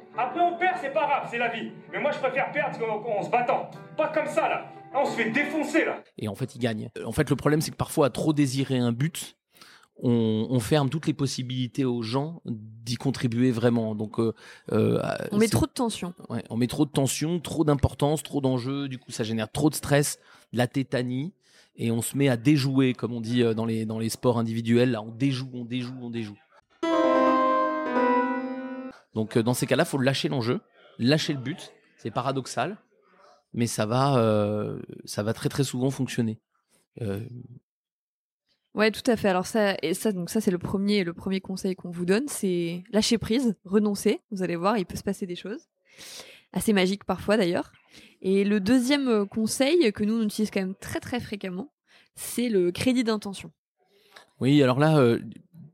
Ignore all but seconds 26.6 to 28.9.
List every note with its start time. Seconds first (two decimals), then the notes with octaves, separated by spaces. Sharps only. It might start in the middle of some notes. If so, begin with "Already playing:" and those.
26.83 E4
26.93 D#4 C5
27.04 C4
27.15 C4
27.27 D#4
27.86 B3
27.95 C4 B4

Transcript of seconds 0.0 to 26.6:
Après on perd, c'est pas grave, c'est la vie. Mais moi je préfère perdre en, en se battant. Pas comme ça là. Là on se fait défoncer là. et en fait il gagne. En fait le problème c'est que parfois à trop désirer un but, on, on ferme toutes les possibilités aux gens d'y contribuer vraiment. Donc euh, euh, On met trop de tension. Ouais, on met trop de tension, trop d'importance, trop d'enjeux, du coup ça génère trop de stress, de la tétanie et on se met à déjouer comme on dit euh, dans les dans les sports individuels, là on déjoue, on déjoue, on déjoue.